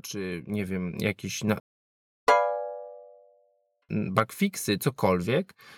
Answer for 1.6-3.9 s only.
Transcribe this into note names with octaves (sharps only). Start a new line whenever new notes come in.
B4 D5 F5 G#5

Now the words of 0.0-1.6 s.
czy nie wiem, jakieś